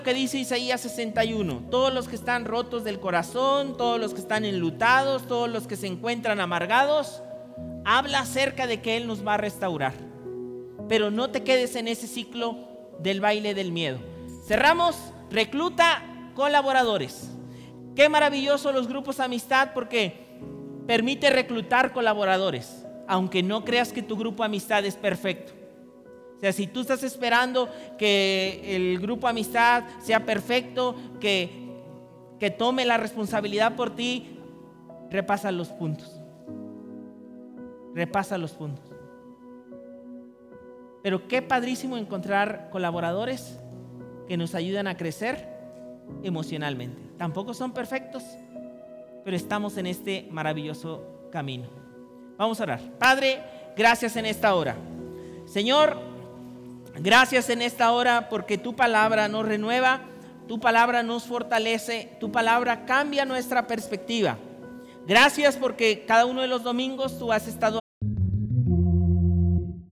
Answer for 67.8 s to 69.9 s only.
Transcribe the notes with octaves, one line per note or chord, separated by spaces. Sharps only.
G#2
F#2
G#2
B2
F2 F3